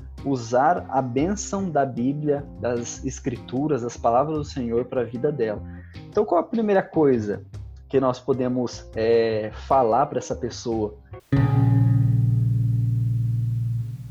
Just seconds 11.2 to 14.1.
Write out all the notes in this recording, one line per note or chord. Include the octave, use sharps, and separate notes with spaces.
A#1 C#3